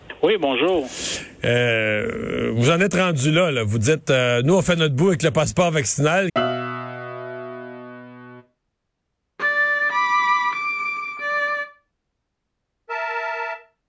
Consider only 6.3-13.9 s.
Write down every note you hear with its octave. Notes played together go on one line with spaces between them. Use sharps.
B2 E5 F5 E6 F#7
D5 A6
B5 D6
D6 D7
D5
A#4 E5 A5